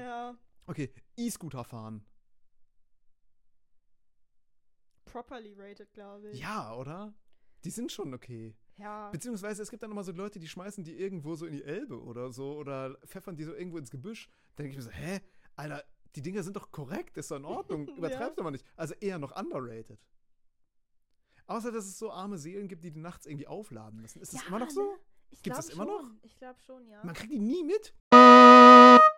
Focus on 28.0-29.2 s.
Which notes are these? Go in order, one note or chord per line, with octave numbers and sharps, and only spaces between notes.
B3 D#5